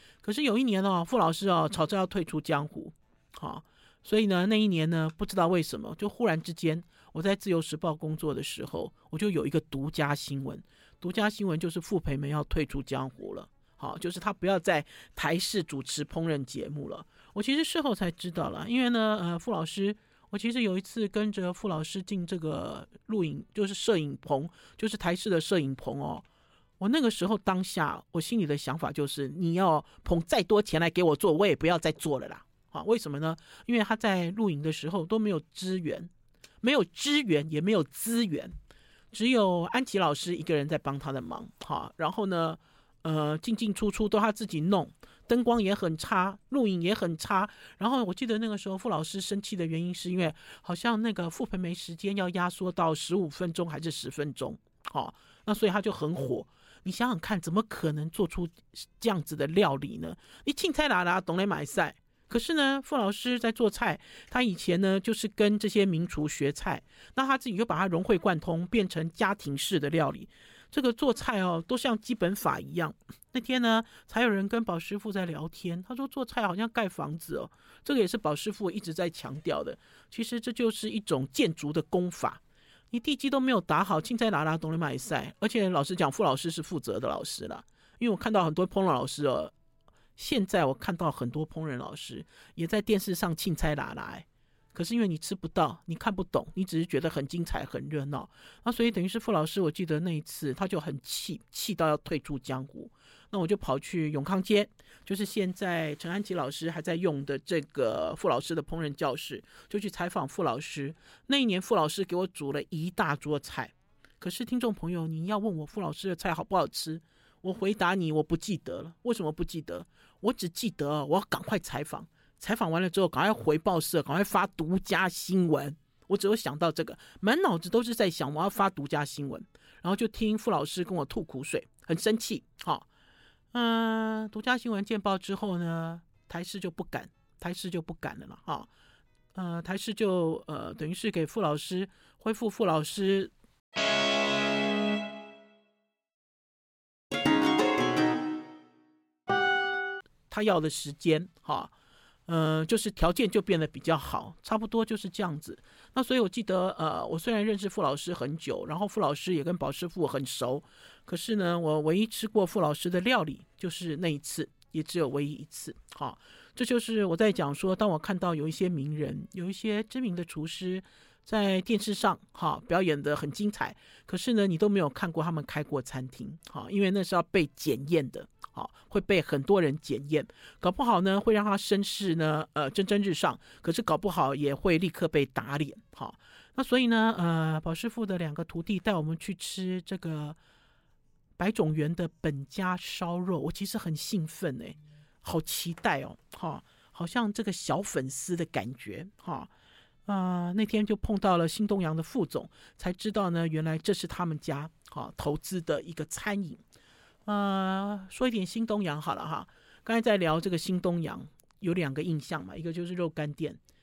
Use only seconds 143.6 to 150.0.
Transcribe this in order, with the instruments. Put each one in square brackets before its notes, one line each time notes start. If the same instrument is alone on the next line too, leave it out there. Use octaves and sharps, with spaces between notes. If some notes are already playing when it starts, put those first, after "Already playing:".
[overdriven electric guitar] G#3 C#4 [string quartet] E5
[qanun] C#5 F5
G#3 C#4 D#4
F#4 F5 C6 C#6
G#4 A4 C5 C#5
B2 G#5
D#4 A4 G5
[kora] G4 [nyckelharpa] F#5